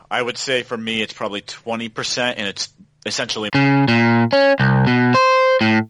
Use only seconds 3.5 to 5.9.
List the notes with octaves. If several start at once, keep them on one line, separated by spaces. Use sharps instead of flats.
C#3
A#2
C#4
C2
B2
C5
A2